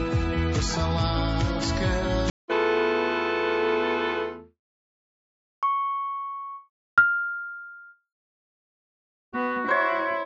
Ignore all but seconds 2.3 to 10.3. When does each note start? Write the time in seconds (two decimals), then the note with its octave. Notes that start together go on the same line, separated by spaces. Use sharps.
2.50 E2 A3 B3 F4 A4
5.63 C#6
6.98 F6
9.34 B3 F#4
9.68 E4 C5 C#5